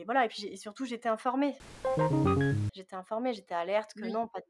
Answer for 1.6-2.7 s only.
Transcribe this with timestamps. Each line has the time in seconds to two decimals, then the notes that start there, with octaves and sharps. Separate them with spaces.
1.85 C5 G5
1.97 D#3 C5 A#5
2.10 C#3 D#4
2.24 F#2 G4 D#6
2.36 C#3 G#6
2.52 G#2